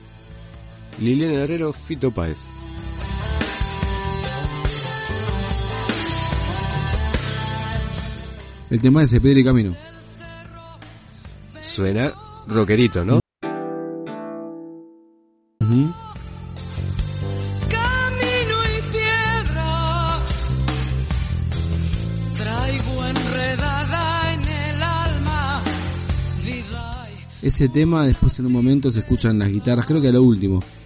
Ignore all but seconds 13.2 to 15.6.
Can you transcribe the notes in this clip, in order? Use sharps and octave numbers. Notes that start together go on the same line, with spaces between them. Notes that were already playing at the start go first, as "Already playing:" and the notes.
E3 G3 B3 D4 G4 A4
E3 A3 D4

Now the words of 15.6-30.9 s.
Camino y piedra, traigo enredada en el alma. Ese tema después en un momento se escuchan las guitarras, creo que a lo último.